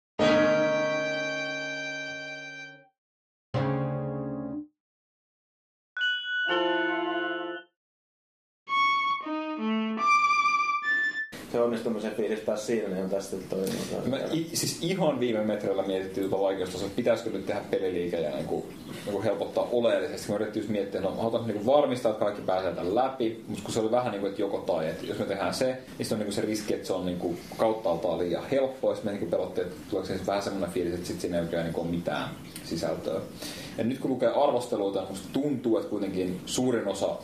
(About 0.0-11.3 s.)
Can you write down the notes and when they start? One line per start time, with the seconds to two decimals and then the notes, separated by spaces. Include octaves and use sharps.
0.19 G#2 B2 D3 A3 C#4 A#4 D#5 G5
3.54 D2 C#3 C4
5.97 F#6 F#7
6.48 F3 E4 F4 A4 F7 G7
8.70 C#6
9.23 D#4
9.60 A3
9.99 D6
10.84 A6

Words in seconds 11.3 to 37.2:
se onnistumisen fiilis taas siinä, niin on tästä toinen. Me i, siis ihan viime metreillä mietittiin tuota vaikeustasoa, että pitäisikö nyt tehdä peliliike ja niin kuin, niin helpottaa oleellisesti. Me yritettiin miettiä, no, halutaan niin varmistaa, että kaikki pääsee tämän läpi, mutta kun se oli vähän niin kuin, että joko tai, että jos me tehdään se, niin sitten on niin kuin se riski, että se on niin kuin kauttaaltaan liian helppoa. Sitten me niin pelottiin, että tuleeko se vähän semmoinen fiilis, että sitten siinä ei oikein niin kuin ole mitään sisältöä. Ja nyt kun lukee arvosteluita, niin tuntuu, että kuitenkin suurin osa,